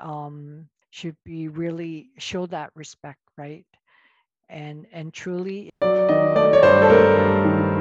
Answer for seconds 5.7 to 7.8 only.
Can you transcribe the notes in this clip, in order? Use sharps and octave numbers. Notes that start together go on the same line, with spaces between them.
F#3 D5
D#3 D#5
A3 D5
C#5
G2 C5
A4
A3 A#4
G2
D#3